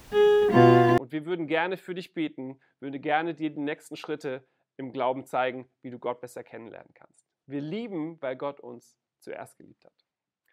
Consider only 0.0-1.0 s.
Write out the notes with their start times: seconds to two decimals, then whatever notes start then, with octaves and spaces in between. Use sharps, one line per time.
0.13 G#4
0.52 B2 F4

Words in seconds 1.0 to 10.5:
und wir würden gerne für dich beten, würde gerne dir die nächsten Schritte im Glauben zeigen, wie du Gott besser kennenlernen kannst. Wir lieben, weil Gott uns zuerst geliebt hat.